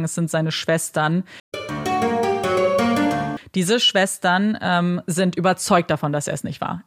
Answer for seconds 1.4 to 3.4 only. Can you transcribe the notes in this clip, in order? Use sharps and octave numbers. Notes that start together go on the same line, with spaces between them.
D5
D2
F#4
A#3
G4
F#3
C#5
A#3
D4
D2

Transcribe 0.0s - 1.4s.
Es sind seine Schwestern.